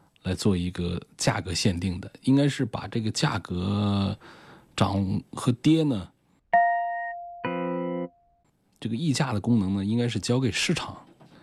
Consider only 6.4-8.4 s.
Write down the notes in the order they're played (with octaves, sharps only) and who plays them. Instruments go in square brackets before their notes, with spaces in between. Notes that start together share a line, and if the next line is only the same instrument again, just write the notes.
[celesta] F5 [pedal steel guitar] A#5
[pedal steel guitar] F3 C4 B4